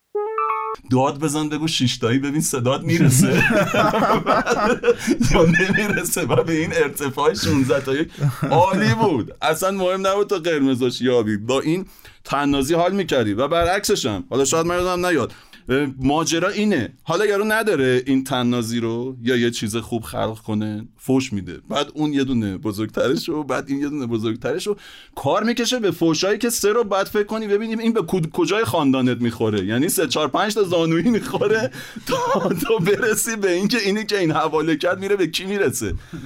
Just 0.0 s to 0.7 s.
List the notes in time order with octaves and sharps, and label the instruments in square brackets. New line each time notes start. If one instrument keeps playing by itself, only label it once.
[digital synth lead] G#4
A4
[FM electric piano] D6 E6
C#6 D#6